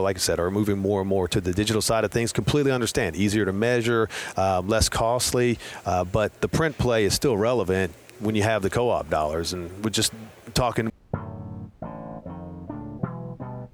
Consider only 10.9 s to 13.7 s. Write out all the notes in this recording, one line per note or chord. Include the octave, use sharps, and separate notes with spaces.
F#2 A2 D3 D#3
A1 D3
F2 D#3
C#2 A2 D4
B2 E3 F#3 G#3
D2 B2 G3 B3